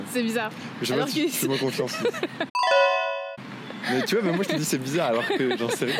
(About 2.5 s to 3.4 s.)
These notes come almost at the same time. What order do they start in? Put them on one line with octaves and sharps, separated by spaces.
B5 C6 F#5 E5 C#5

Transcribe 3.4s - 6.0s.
Mais tu vois, mais moi je te dis c'est bizarre alors que j'en sais rien.